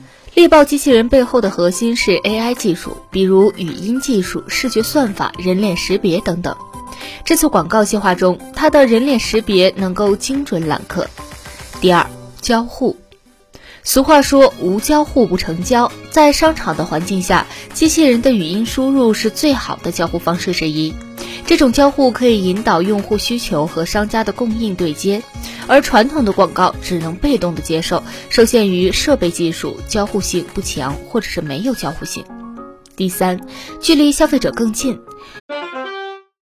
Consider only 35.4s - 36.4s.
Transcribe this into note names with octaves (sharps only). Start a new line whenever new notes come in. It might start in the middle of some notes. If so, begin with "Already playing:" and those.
D4
F4
C4
G4